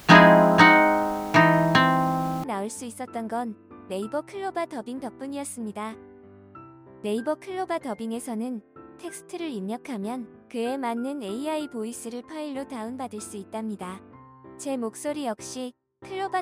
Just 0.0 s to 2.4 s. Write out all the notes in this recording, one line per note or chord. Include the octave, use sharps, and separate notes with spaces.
F3 G#3 C4 D#4 E4 G#4
C4 D#4 F#5
E3 D#4
C4